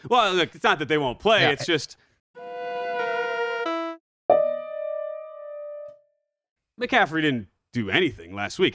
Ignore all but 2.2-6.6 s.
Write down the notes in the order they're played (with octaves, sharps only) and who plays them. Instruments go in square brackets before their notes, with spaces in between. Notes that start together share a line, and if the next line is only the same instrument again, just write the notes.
[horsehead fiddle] B4 F5
[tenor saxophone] A#4
E4
[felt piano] D5 D#5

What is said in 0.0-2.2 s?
Well, look, it's not that they won't play. Yeah. It's just